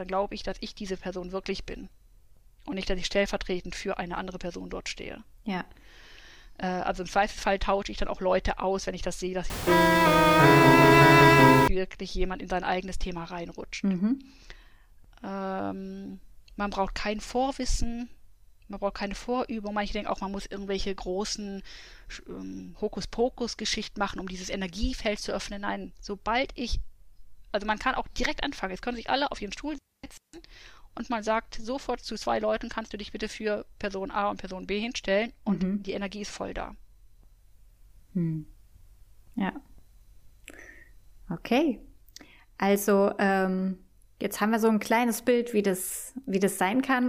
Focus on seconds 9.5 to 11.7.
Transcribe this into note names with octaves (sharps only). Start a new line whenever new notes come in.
F3 E4
E3 D#4
D3
C#3 E4
C3
C#3
D3
C#3
C3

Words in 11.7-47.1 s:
wirklich jemand in sein eigenes Thema reinrutscht. Mhm. Ähm, man braucht kein Vorwissen, man braucht keine Vorübung. Manche denken auch, man muss irgendwelche großen ähm, Hokuspokus-Geschichten machen, um dieses Energiefeld zu öffnen. Nein, sobald ich, also man kann auch direkt anfangen. Jetzt können sich alle auf ihren Stuhl setzen und man sagt sofort zu zwei Leuten, kannst du dich bitte für Person A und Person B hinstellen und mhm. die Energie ist voll da. Hm. Ja. Okay. Also ähm, jetzt haben wir so ein kleines Bild, wie das, wie das sein kann.